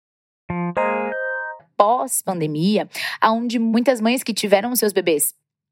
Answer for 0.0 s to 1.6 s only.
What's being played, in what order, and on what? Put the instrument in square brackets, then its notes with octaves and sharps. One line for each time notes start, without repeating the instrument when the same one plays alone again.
[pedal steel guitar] F3
[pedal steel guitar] G#3 A#3 G#4 [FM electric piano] C5 D#5 A#5
[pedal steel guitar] G6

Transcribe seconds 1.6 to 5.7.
pós-pandemia, onde muitas mães que tiveram seus bebês